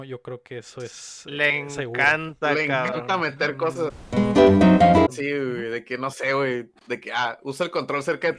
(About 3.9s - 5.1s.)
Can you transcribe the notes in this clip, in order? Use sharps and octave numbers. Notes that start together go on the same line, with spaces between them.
B2 G#3
B3 D4 G4 B4 E5
G2
F#3 C4 D#4 E5
F3 C#4 D#5 F5
D4 E4 G#4 A#4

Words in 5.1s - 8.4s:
así, güey, de que no sé, güey, de que ah, usa el control cerca de